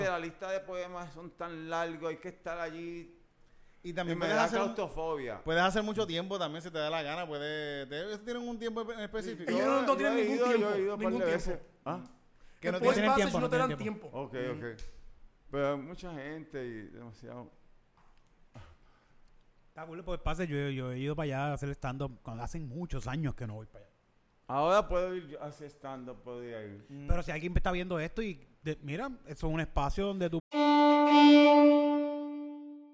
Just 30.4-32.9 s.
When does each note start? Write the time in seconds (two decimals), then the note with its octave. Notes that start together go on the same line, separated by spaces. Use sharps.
30.54 D4
31.08 D4